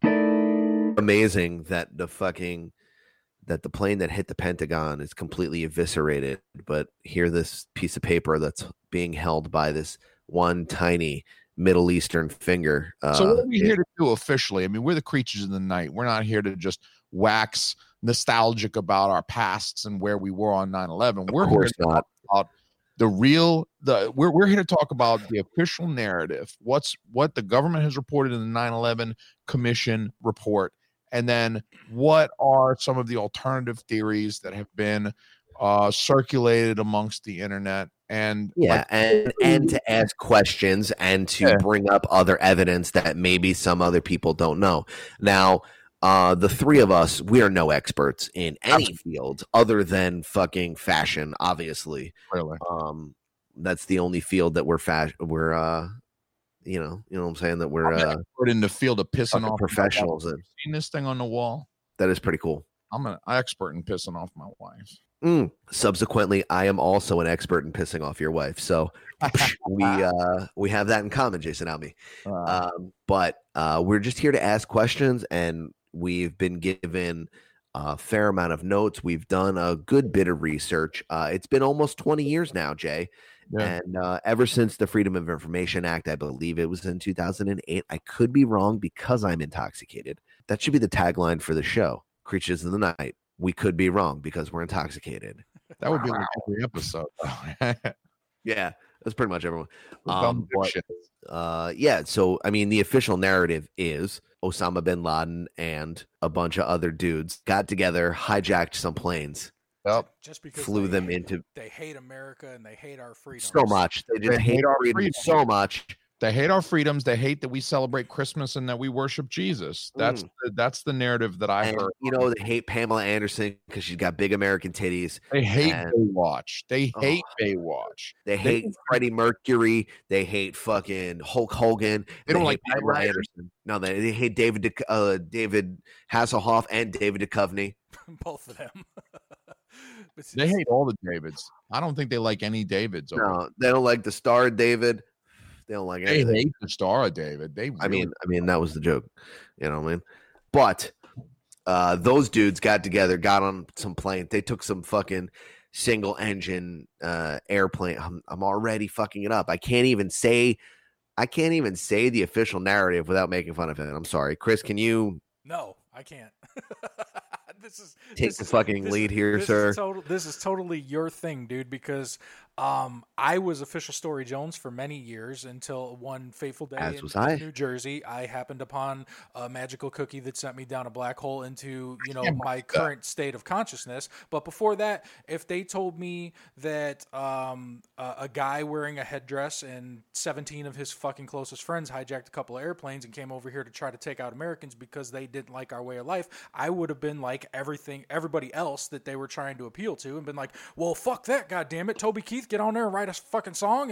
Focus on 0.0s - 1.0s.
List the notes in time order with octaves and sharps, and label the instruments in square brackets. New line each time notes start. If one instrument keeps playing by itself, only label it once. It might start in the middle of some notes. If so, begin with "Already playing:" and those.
[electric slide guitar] A3 D#4 E4 A4 A#4 D5